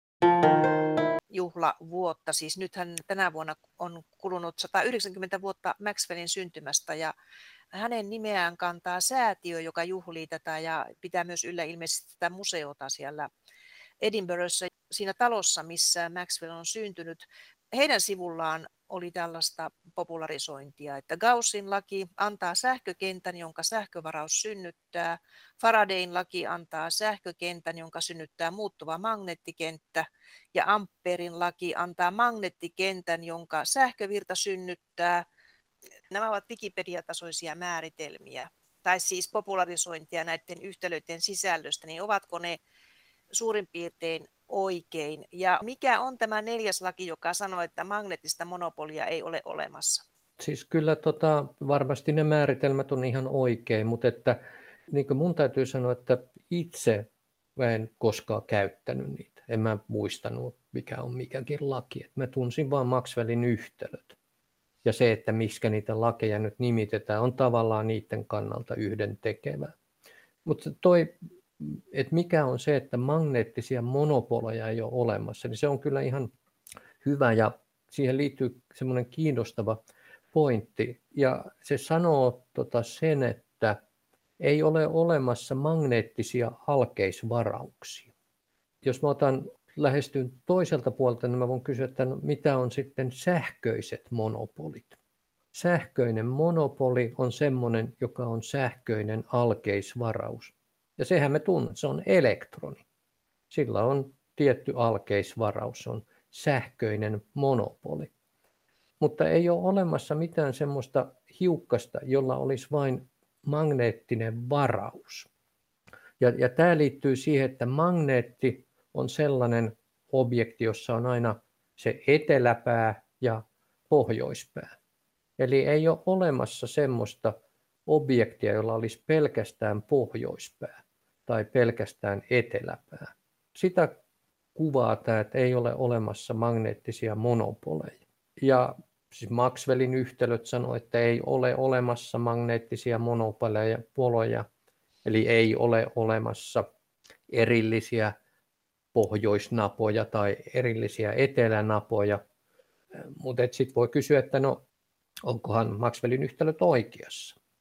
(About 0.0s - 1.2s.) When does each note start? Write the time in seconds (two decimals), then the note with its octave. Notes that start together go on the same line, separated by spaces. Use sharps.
0.22 F3
0.43 D#3
0.64 C5
0.97 E4